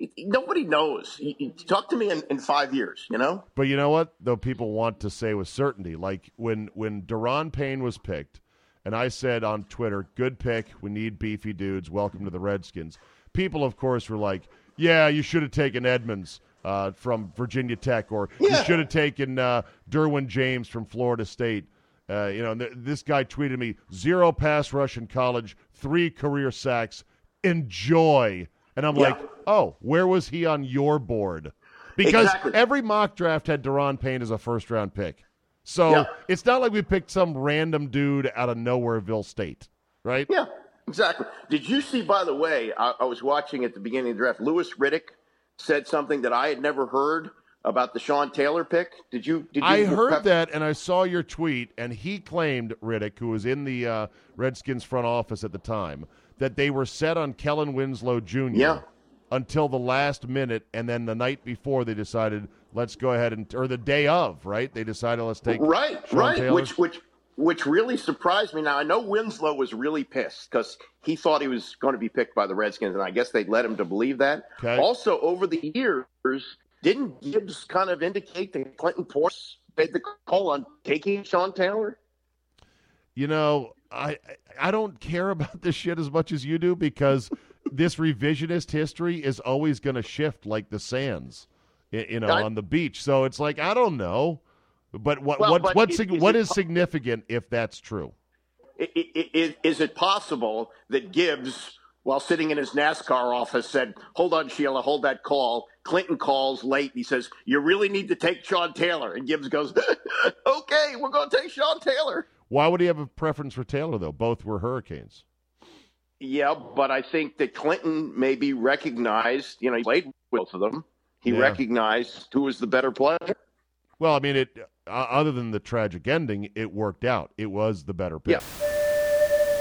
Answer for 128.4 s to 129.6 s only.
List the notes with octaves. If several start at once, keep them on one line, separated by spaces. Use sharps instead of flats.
D5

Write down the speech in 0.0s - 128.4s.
Nobody knows. You- you talk to me in, in five years. You know. But you know what? Though people want to say with certainty, like when when Da'Ron Payne was picked, and I said on Twitter, "Good pick. We need beefy dudes. Welcome to the Redskins." People, of course, were like, "Yeah, you should have taken Edmunds uh, from Virginia Tech, or you should have taken uh, Derwin James from Florida State." Uh, you know, th- this guy tweeted me zero pass rush in college, three career sacks. Enjoy. And I'm Yeah. like, oh, where was he on your board? Because Exactly. every mock draft had Da'Ron Payne as a first round pick. So Yeah. it's not like we picked some random dude out of Nowhereville State, right? Yeah, exactly. Did you see, by the way, I, I was watching at the beginning of the draft, Louis Riddick said something that I had never heard about the Sean Taylor pick. Did you? Did you I heard that, and I saw your tweet, and he claimed Riddick, who was in the uh, Redskins front office at the time, that they were set on Kellen Winslow Jr. Yeah. until the last minute, and then the night before they decided let's go ahead and or the day of, right? They decided let's take Right, Sean right. Taylor. Which, which, which really surprised me. Now I know Winslow was really pissed because he thought he was going to be picked by the Redskins, and I guess they led him to believe that. Okay. Also, over the years, didn't Gibbs kind of indicate that Clinton Portis made the call on taking Sean Taylor? you know, I I don't care about this shit as much as you do because this revisionist history is always going to shift like the sands, you know, I- on the beach. So it's like I don't know, but what Well, what but is- is what is po- significant if that's true? I- I- I- Is it possible that Gibbs, while sitting in his NASCAR office, said, Hold on, Sheila, hold that call? Clinton calls late. and He says, You really need to take Sean Taylor. And Gibbs goes, Okay, we're going to take Sean Taylor. Why would he have a preference for Taylor though? Both were Hurricanes. Yeah, but I think that Clinton maybe recognized, you know, he played with both of them. He Yeah. recognized who was the better player. Well, I mean, it uh, other than the tragic ending, it worked out. It was the better pick.